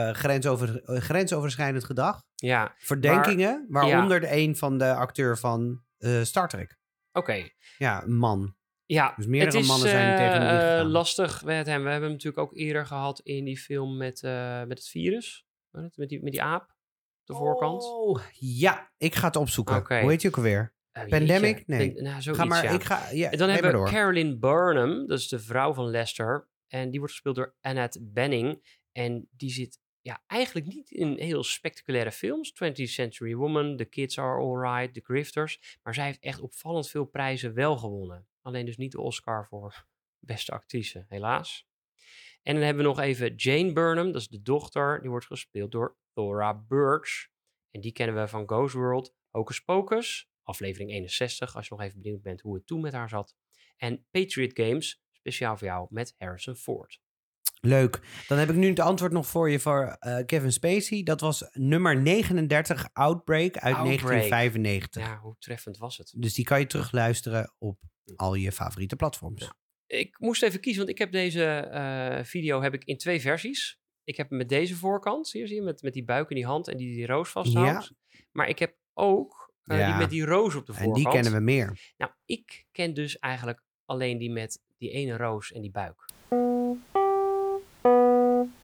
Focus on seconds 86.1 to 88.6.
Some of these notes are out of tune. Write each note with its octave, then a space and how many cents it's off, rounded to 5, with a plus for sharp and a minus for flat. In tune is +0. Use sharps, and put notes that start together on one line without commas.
B3 -20
G4 -5
B3 -10